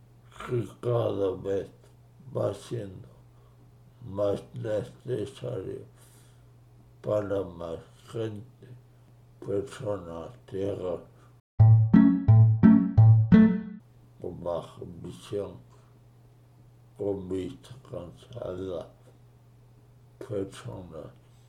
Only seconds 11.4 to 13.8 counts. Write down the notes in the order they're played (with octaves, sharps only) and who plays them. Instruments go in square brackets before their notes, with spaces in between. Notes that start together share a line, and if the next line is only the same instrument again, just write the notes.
[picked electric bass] A2
F#3 A3 C#4
A2
F#3 A3 C#4
A2
F#3 A3